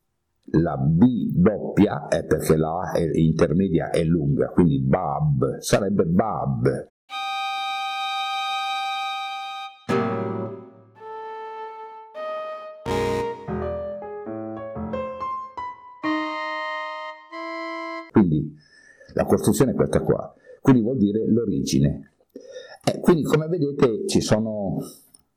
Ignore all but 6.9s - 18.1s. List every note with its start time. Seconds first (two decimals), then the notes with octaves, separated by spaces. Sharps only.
7.11 G5 D#6
9.89 A2 C3 F#3 G3 A3 A#3
10.99 A4
12.15 D#5
12.86 B1 F#2 G#3 A#4
13.48 E1
13.62 D5
14.02 G#4
14.26 A2
14.57 C#5
14.75 F1
14.93 C5
15.21 C6
15.57 B5
16.04 D#4 D#5 A#5 C6
17.32 E4 B5 C6